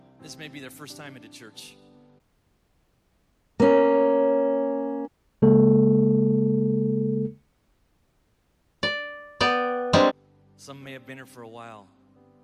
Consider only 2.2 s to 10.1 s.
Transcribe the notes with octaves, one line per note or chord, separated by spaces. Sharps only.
A#3 C#4
C#3 G#3 A#3 A4
D5
B3 D5 G5
G3 G#3 A#3 C4 D4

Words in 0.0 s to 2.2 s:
this may be their first time into church.